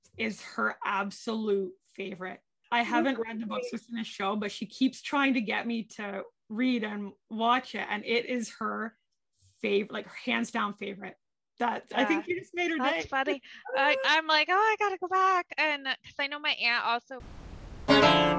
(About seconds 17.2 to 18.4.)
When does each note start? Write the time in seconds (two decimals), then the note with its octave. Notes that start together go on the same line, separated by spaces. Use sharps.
17.88 C3 G#3 C#4
18.02 D3 F3 E4